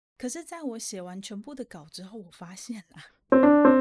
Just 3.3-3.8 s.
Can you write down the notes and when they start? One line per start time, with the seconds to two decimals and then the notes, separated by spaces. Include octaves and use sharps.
3.32 C4
3.43 D4
3.65 C4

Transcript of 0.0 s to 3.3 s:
可是在我写完全部的稿之后，我发现啊，